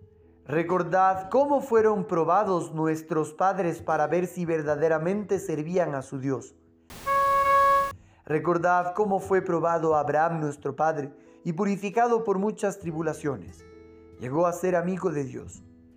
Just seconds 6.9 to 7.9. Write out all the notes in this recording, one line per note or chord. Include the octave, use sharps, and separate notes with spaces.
C#5
C#5